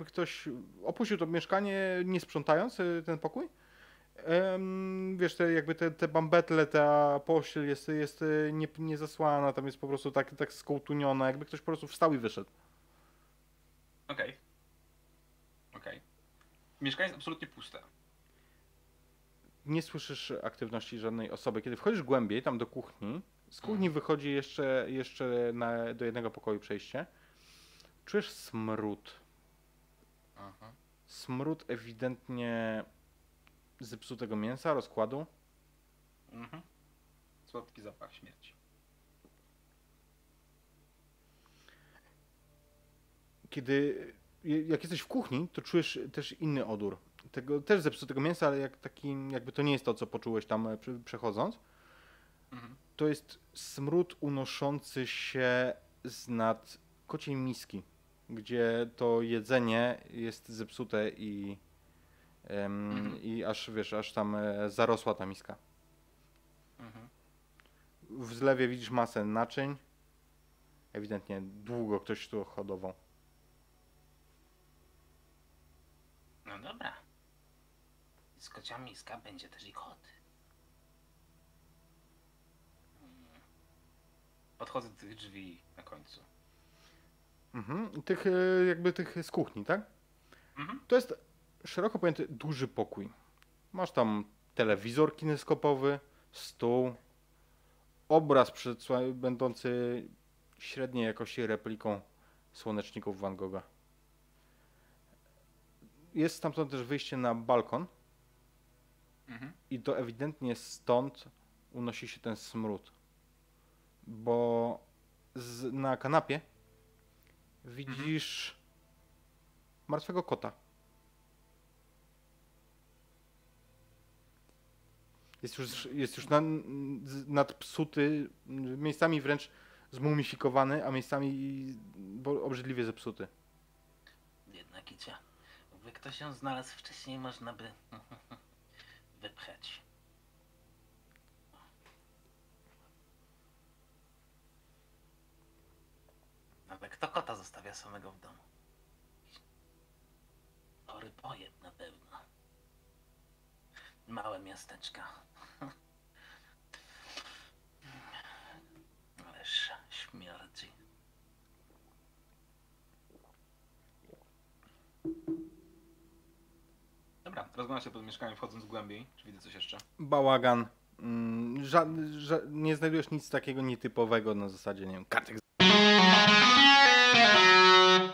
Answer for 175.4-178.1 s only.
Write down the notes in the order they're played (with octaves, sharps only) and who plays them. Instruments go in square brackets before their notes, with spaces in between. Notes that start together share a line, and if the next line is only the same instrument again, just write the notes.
[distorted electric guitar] F#3
G#3
F#3
G#3
G#3
B3
C#4
B3
A#3
G#3
F#3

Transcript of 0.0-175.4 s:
ktoś opuścił to mieszkanie, nie sprzątając y, ten pokój. Wiesz, te, jakby te, te bambetle, ta pościel jest, jest y, nie, niezasłana, tam jest po prostu tak, tak skołtuniona, jakby ktoś po prostu wstał i wyszedł. Okej. Okej. Mieszkanie jest absolutnie puste. Nie słyszysz aktywności żadnej osoby. Kiedy wchodzisz głębiej, tam do kuchni, z kuchni wychodzi jeszcze, jeszcze na, do jednego pokoju przejście. Czujesz smród. Aha. Smród ewidentnie zepsutego mięsa, rozkładu. Mhm. Słodki zapach śmierci. Kiedy jak jesteś w kuchni, to czujesz też inny odór. Tego, też zepsutego mięsa, ale jak taki, jakby to nie jest to, co poczułeś tam e, przechodząc. Mhm. To jest smród unoszący się z nad kociej miski, gdzie to jedzenie jest zepsute i, Mhm. i aż, wiesz, aż tam e, zarosła ta miska. Mhm. W zlewie widzisz masę naczyń. Ewidentnie długo ktoś tu hodował. No dobra. Z kocia miska będzie też i kot. Podchodzę do tych drzwi na końcu. Mhm. Tych, e, jakby tych z kuchni, tak? Mhm. To jest szeroko pojęty duży pokój. Masz tam telewizor kineskopowy, stół, obraz będący średniej jakości repliką słoneczników Van Gogha. Jest stamtąd też wyjście na balkon Mhm. i to ewidentnie stąd unosi się ten smród. Bo z, na kanapie widzisz martwego kota. Jest już, jest już na, nadpsuty, miejscami wręcz zmumifikowany, a miejscami obrzydliwie zepsuty. Biedna kicia. Jakby ktoś ją znalazł wcześniej, można by wypchać. Ale kto kota zostawia samego w domu? Chory pojeb na pewno. Małe miasteczka. Ależ śmierdzi. Dobra, rozglądam się pod mieszkaniem, wchodząc głębiej. Czy widzę coś jeszcze? Bałagan, Mm, ża- ża- nie znajdujesz nic takiego nietypowego na zasadzie, nie wiem, kartek